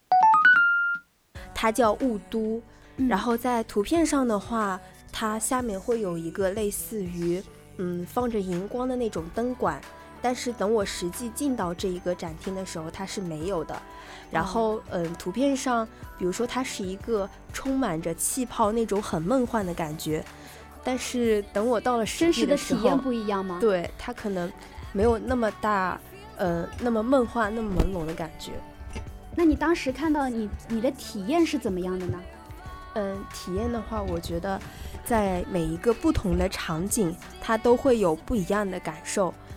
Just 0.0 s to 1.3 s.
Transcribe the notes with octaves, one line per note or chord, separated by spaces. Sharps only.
F#5
A5
D#6
F#6
F6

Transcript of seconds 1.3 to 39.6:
它叫雾都，然后在图片上的话，它下面会有一个类似于。嗯，放着荧光的那种灯管，但是等我实际进到这一个展厅的时候，它是没有的。然后，嗯，图片上，比如说它是一个充满着气泡那种很梦幻的感觉，但是等我到了真实的体验不一样吗？对，它可能没有那么大，呃，那么梦幻、那么朦胧的感觉。那你当时看到你你的体验是怎么样的呢？嗯，体验的话，我觉得。在每一个不同的场景，它都会有不一样的感受。